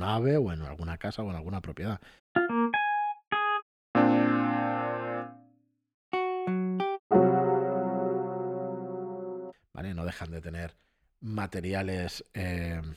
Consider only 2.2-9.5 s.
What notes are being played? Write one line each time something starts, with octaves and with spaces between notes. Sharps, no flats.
F4
A#3
G#5
G#4
A#2 C4 D4
F#4
F#3
G4
C3 F#3 G3 F4 F#4 G#4